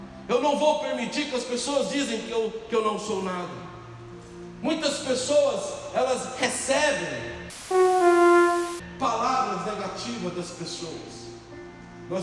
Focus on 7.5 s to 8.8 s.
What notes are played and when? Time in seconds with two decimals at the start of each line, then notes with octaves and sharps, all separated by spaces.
7.71 F#4
8.01 F4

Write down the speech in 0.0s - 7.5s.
Eu não vou permitir que as pessoas dizem que eu, que eu não sou nada. Muitas pessoas, elas recebem